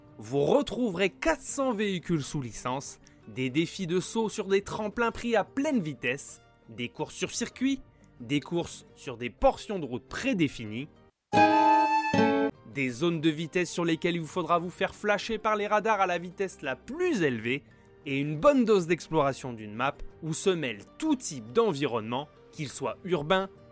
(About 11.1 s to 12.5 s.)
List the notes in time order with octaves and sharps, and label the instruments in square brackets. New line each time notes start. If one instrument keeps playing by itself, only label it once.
[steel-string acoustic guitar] D#4 E4 G#4 [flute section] G#5
[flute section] A5
[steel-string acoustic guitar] A3 C#4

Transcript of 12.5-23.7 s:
des zones de vitesse sur lesquelles il vous faudra vous faire flasher par les radars à la vitesse la plus élevée, et une bonne dose d'exploration d'une map où se mêle tout type d'environnement, qu'il soit urbain,